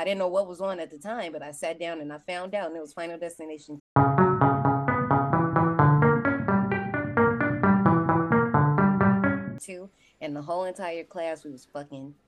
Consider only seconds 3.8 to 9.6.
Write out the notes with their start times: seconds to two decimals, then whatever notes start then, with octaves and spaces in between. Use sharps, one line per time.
3.96 C#3
4.18 F#3
4.41 C#3
4.65 C#3
4.88 B3
5.11 C#3
5.33 E3
5.56 E3
5.79 D3
6.02 A#3
6.25 C#4
6.48 G3
6.72 G4
6.94 D4
7.17 A#3
7.41 D4
7.63 G3
7.86 E3
8.09 E3
8.32 A#3
8.54 D3
8.78 G3
9.01 G3
9.24 C#4